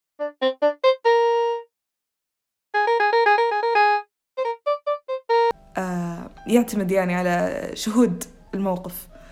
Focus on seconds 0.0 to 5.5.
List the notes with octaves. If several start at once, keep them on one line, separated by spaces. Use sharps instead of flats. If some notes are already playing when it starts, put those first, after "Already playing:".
D4
C4
D4
C5
A#4
G#4
A#4
G#4
A#4
G#4
A#4
G#4
A#4
G#4
C5
A#4
D5
D5
C5
A#4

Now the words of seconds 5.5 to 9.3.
آه يعتمد يعني على شهود الموقف